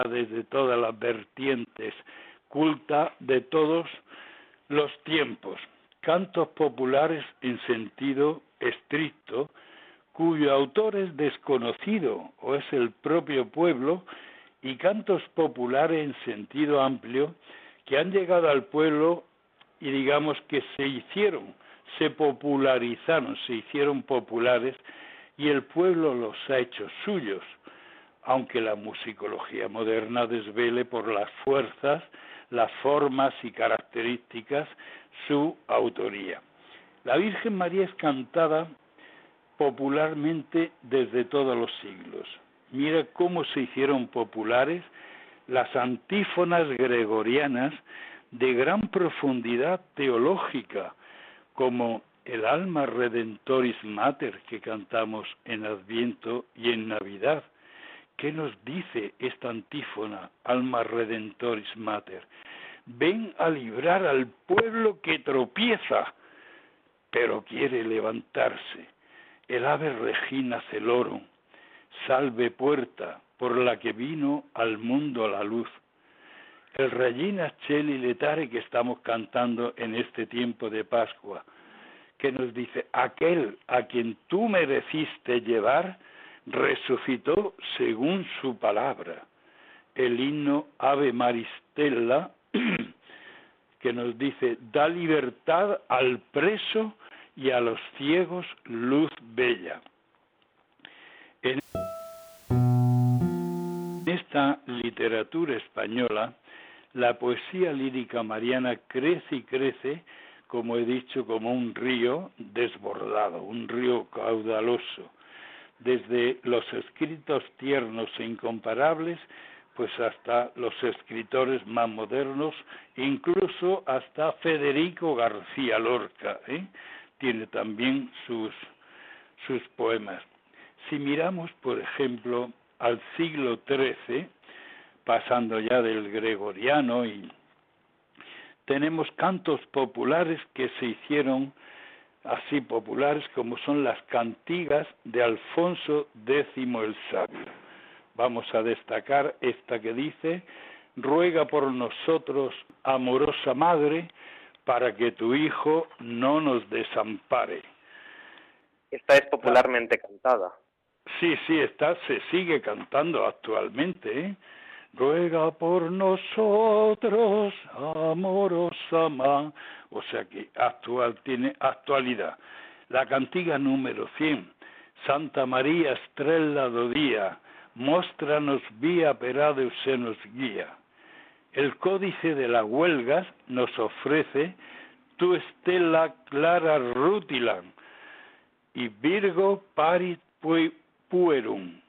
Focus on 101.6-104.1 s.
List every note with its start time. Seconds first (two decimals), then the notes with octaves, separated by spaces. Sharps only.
101.75 E5
102.50 B2
103.21 F3